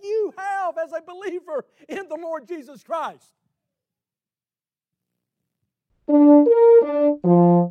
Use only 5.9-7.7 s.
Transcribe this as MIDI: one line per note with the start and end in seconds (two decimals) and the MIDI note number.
6.09 6.40 62
6.47 6.78 70
6.82 7.09 62
7.25 7.61 53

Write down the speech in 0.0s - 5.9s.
you have as a believer in the Lord Jesus Christ.